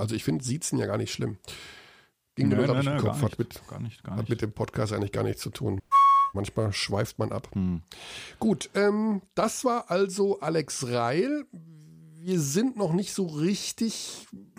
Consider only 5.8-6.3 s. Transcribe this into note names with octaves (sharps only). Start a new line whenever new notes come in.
C#6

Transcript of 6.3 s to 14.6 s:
Manchmal schweift man ab. Hm. Gut, ähm, das war also Alex Reil. Wir sind noch nicht so richtig